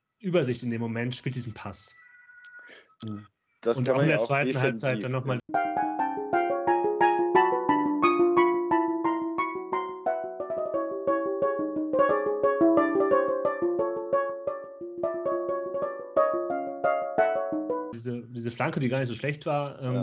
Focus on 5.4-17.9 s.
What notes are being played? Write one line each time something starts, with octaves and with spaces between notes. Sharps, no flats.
D#4
F5 G5
D#4
F#5 G#5
D#4
C#4 G5 A5
G#4
F4 F5 G5
C#5
F4 G#5 A#5
G#4
F4 G#5 A#5
F4
F#4 A5 B5
B4
D4 A5 B5
D4
F4 C#6 D#6
F4
F4 B5 C#6
F4
E4 A5 B5
E4
E4 A#5 C6
E4
F#4 B5 C#6
F#4
F#4 A#5 C6
F#4
B4 E5 F#5
F#4
F#4 D5
E5
F#4 D#5
D5
E4 C#5
G4
E4 C#5
G4
G#4 C#5
D#4
D#4
C5
C#5
G#4 D5
G#4
G#4 C#5
E4
D4 D5
G4
D5
C5 C#5
C5
C#5 D5
F4
A4 C#5
A4
C#5
C#5
C#5 D5
C#5
F4
F4
D5 E5
F4
C#5 D#5
F4
F#4 C#5
F#4
C#5
B4 D5
B4
A#4 C#5 D#5
F4
C#4 D#5 F5
C#5
C#5 D#5 F5
C#5
A4 E5 F#5
C#5
D#4
B4